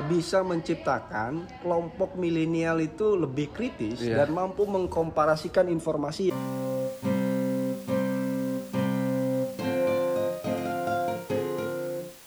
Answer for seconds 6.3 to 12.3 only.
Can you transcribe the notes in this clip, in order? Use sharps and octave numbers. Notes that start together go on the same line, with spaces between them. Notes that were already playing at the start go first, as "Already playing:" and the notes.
Already playing: C3 G3 C4 D5
C3 G3 C4
C3 G3 C4
C3 G3 C4
D3 F3 C4 C5
D5
D#5
D3 F3 C4 D#5
D#5
F5
F5
A#4
D3 F3 C4 G#4
A#4